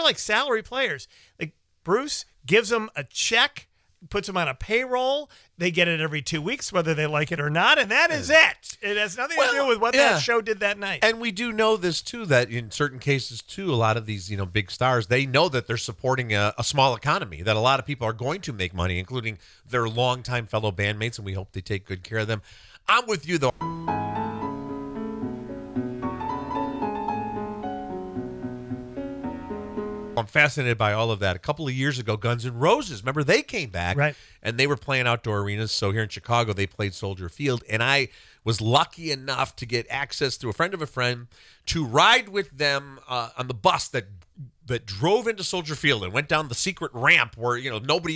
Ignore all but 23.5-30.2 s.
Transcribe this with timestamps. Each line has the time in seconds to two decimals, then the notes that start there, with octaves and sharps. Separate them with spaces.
23.61 E3 B5
23.88 G#2 G#5
24.15 A3 A5
24.42 C#3 B5
24.69 C#3
24.95 A3
25.22 B2
25.49 C#4
25.76 B2
26.02 E2 C#6
26.20 A5
26.29 C#3 B5
26.51 B5
26.55 C#4 A5
26.82 G#3 G#5
26.95 A5
27.08 A2 G#5
27.36 G#3
27.63 C#4 F#5
27.90 F#3
28.16 B2
28.42 B2
28.70 B2
28.97 C#4
29.24 E2
29.50 G#3
29.77 G#3